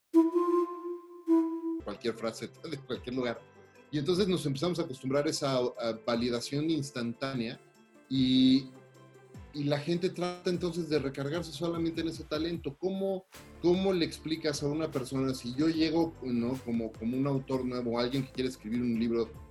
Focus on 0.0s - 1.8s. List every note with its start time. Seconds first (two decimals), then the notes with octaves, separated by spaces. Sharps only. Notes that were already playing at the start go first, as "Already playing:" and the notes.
0.14 E4
0.33 F4
1.28 E4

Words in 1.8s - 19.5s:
cualquier frase de cualquier lugar. Y entonces nos empezamos a acostumbrar a esa validación instantánea y, y, la gente trata entonces de recargarse solamente en ese talento. ¿Cómo, ¿Cómo le explicas a una persona si yo llego ¿no? como, como un autor nuevo, alguien que quiere escribir un libro